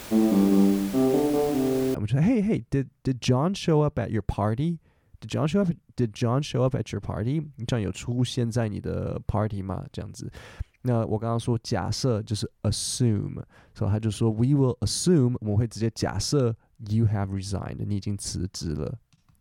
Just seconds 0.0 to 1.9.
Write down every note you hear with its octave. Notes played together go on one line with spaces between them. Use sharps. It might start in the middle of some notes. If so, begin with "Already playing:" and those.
A2
G2
G2
C3
D3
D3
C3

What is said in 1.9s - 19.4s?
我们说，Hey Hey，Did Did John show up at your party？Did John show up？Did John show up at your party？John 有出现在你的 party 吗？这样子。那我刚刚说假设就是 assume，所以他就说 we will assume，我们会直接假设 you have resigned，你已经辞职了。